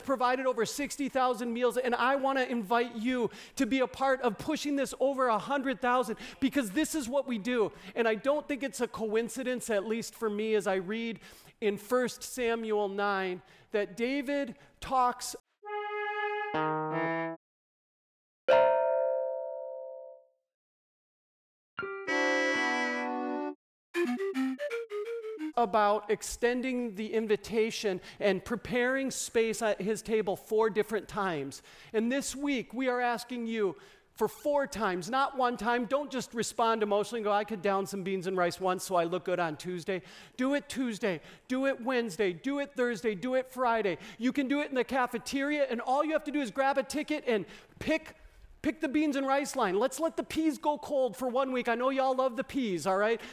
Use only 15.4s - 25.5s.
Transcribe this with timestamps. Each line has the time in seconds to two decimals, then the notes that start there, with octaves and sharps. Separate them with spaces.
15.63 G#4
16.54 D#3
16.92 E3
18.49 C5 D5 E5 A#5
21.79 G4 F6
22.08 D4 E4 F#4 C5
22.55 B3 B5
23.95 F4
24.06 B3
24.18 G4
24.34 C4
24.59 D5
24.70 A#4
24.90 G#4
25.05 A#4
25.22 A4
25.38 D#4